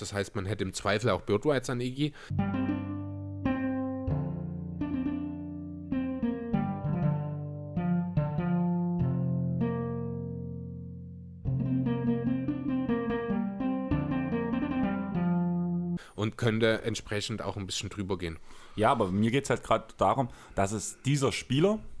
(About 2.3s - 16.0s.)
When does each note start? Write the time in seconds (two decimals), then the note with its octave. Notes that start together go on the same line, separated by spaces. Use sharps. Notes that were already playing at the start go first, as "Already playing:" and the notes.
Already playing: G2 D3
2.39 G3
2.54 C4
2.69 D4
3.45 C4
4.07 F2 D3
4.81 D4
4.94 C4
5.06 D4
5.92 C4
6.22 A#3
6.53 G2 D3 G3
6.84 D3
6.93 F3
7.02 D3
7.76 F3
8.17 D3
8.38 F3
8.99 F2 C3
9.61 A#3
11.45 F2 C3
11.60 A#3
11.65 C4
11.86 A#3
12.07 A#3
12.26 C4
12.48 D4
12.68 C4
12.89 A#3
13.10 A#3
13.30 G3
13.60 C4
13.91 F2 D3 D4
14.11 C4
14.32 A#3
14.53 C4
14.62 D4
14.71 C4
14.83 G3
15.14 F3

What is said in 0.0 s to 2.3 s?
Das heißt, man hätte im Zweifel auch Bird Rights an Iggy